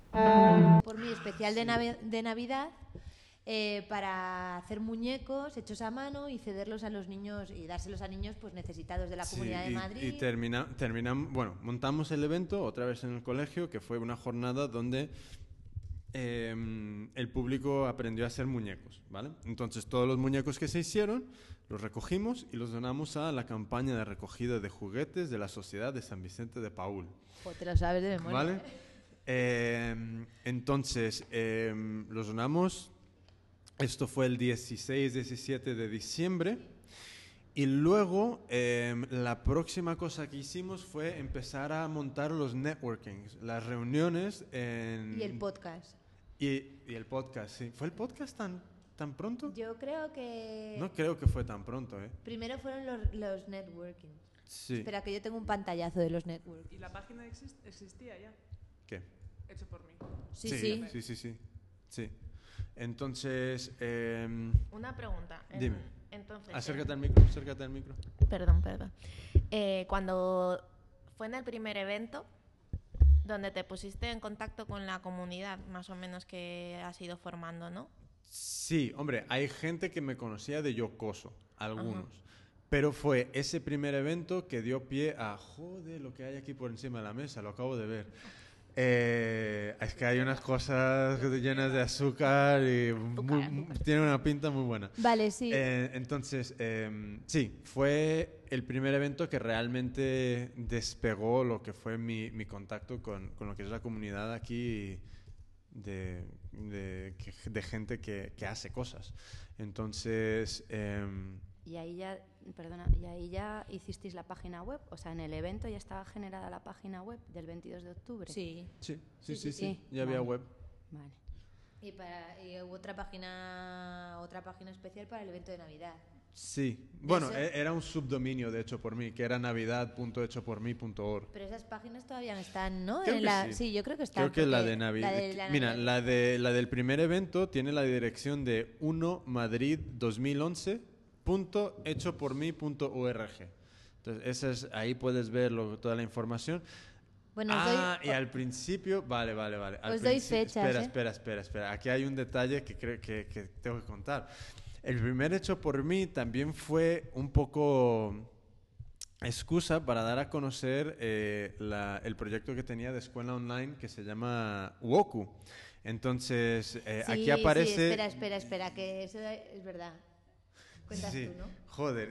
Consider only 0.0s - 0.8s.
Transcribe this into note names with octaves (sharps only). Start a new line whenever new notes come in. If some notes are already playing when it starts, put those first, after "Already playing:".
G3 A3
G#3
G3
F3
E3